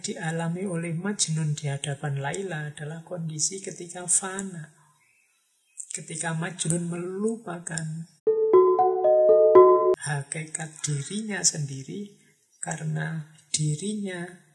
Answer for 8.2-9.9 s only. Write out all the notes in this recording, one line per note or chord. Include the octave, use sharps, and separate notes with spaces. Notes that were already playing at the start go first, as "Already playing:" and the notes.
A4
F#4
F#5
D#5
A4
F#4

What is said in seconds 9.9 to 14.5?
hakikat dirinya sendiri karena dirinya